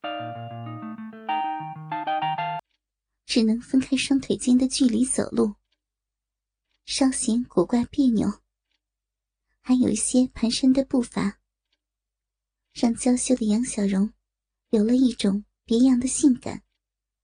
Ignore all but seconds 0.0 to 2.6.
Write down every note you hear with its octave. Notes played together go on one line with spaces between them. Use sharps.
D#4 D5 F5
A#2
A#2
A#2
D#4
A3
A3
A3
D#4 G5 A#5
D#4
D#3
D#3
D#4 F5 A5
D#4 D#5 G5
D#3 G5 A#5
D#3 F5 A5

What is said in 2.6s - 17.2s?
只能分开双腿间的距离走路。稍显古怪别扭，还有一些蹒跚的步伐，让娇羞的杨小荣有了一种别样的性感。